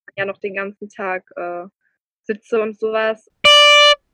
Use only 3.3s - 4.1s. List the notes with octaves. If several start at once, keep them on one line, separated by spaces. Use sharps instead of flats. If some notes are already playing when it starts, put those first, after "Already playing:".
D5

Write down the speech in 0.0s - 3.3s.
ja noch den ganzen Tag äh, sitze und sowas.